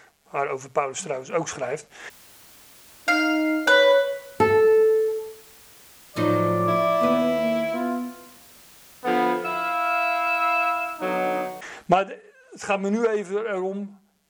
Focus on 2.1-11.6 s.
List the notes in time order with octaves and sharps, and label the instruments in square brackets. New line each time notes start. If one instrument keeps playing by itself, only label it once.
[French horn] D#4 [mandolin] F5
[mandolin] B4 [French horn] C#5
[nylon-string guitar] A4
[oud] A2 F#3 D#4 [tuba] F3 [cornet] D5
[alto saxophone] E4
[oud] D#2 B4 [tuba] B3
[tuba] A#3
[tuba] B3 [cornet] F4
[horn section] D3 F3 B3
E4 E5 F5
D3 F#3 B3 D#4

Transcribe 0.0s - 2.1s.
Waarover Paulus trouwens ook schrijft.